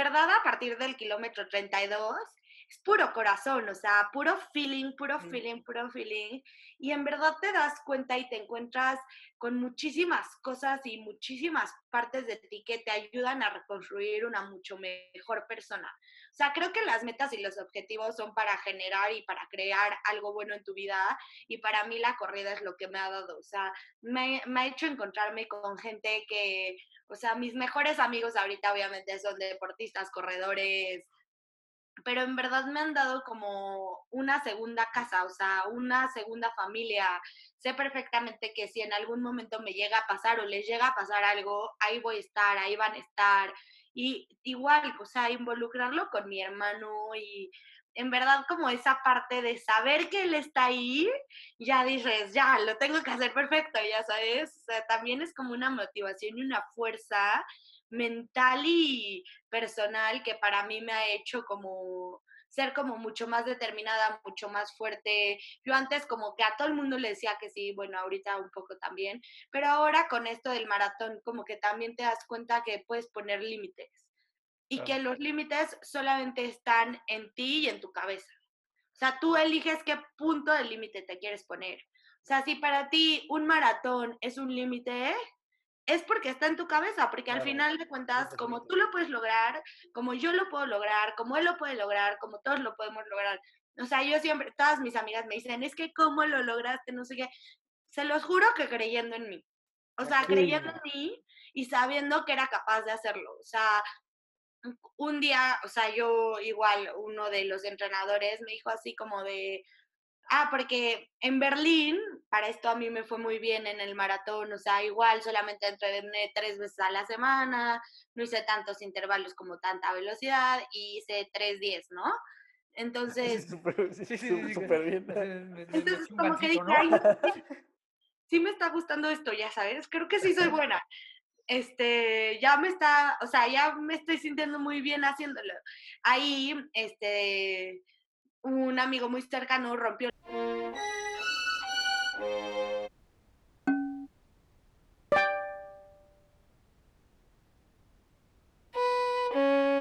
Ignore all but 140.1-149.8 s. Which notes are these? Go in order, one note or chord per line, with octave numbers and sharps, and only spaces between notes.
A#3 F4
G#4 B6
E6 F#6
G5 F#6
G#2 C5
C#4
D5 G5
B4
C#4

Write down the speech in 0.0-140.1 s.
verdad a partir del kilómetro 32 es puro corazón, o sea, puro feeling, puro feeling, puro feeling. Y en verdad te das cuenta y te encuentras con muchísimas cosas y muchísimas partes de ti que te ayudan a reconstruir una mucho mejor persona. O sea, creo que las metas y los objetivos son para generar y para crear algo bueno en tu vida. Y para mí la corrida es lo que me ha dado. O sea, me, me ha hecho encontrarme con gente que, o sea, mis mejores amigos ahorita obviamente son deportistas, corredores, pero en verdad me han dado como una segunda casa, o sea, una segunda familia. Sé perfectamente que si en algún momento me llega a pasar o les llega a pasar algo, ahí voy a estar, ahí van a estar. Y igual, o sea, involucrarlo con mi hermano y en verdad como esa parte de saber que él está ahí, ya dices, ya, lo tengo que hacer perfecto, ya sabes. O sea, también es como una motivación y una fuerza mental y personal que para mí me ha hecho como ser como mucho más determinada, mucho más fuerte. Yo antes como que a todo el mundo le decía que sí, bueno, ahorita un poco también, pero ahora con esto del maratón como que también te das cuenta que puedes poner límites y Claro. que los límites solamente están en ti y en tu cabeza. O sea, tú eliges qué punto de límite te quieres poner. O sea, si para ti un maratón es un límite, es porque está en tu cabeza, porque al final de cuentas, como tú lo puedes lograr, como yo lo puedo lograr, como él lo puede lograr, como todos lo podemos lograr. O sea, yo siempre, todas mis amigas me dicen, es que cómo lo lograste, no sé qué. Se los juro que creyendo en mí. O sea, Sí. creyendo en mí y sabiendo que era capaz de hacerlo. O sea, un día, o sea, yo igual, uno de los entrenadores me dijo así como de, ah, porque en Berlín, para esto a mí me fue muy bien en el maratón, o sea, igual solamente entrené tres veces a la semana, no hice tantos intervalos como tanta velocidad y hice 3.10, ¿no? Entonces, Sí, súper sí, Sí, sí, bien. entonces como que dije, "Ay, sí, sí me está gustando esto, ya sabes, creo que sí soy buena. Este, ya me está, o sea, ya me estoy sintiendo muy bien haciéndolo. Ahí, este, un amigo muy cercano rompió